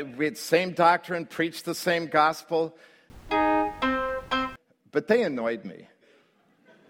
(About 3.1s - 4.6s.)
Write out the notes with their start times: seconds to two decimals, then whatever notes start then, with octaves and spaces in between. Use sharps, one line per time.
3.31 D#4 G#4
3.82 C4 C5
4.31 C4 C5